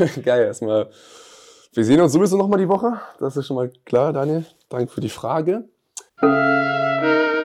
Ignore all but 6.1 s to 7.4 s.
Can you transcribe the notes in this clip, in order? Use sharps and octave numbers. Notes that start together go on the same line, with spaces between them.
C#3 C#4 A4 E5 F5
D#4 A#4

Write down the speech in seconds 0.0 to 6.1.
geil, erstmal. Wir sehen uns sowieso nochmal die Woche. Das ist schon mal klar, Daniel. Danke für die Frage.